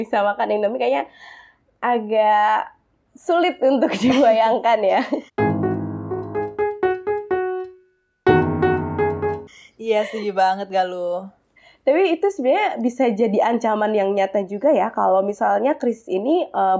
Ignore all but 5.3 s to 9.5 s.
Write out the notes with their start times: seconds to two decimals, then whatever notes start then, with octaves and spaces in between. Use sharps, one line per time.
5.38 G#1 G#2 E3 G#4
5.63 F#4
6.11 F#4
6.35 G#4
6.59 G#4
6.83 F#4
7.07 G#4
7.31 F#4
8.27 F#1 E2 D#3 F#4
8.62 F#4
8.99 G#4
9.22 G#4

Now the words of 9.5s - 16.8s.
iya, setuju banget Galuh. Tapi itu sebenarnya bisa jadi ancaman yang nyata juga ya kalau misalnya krisis ini uh,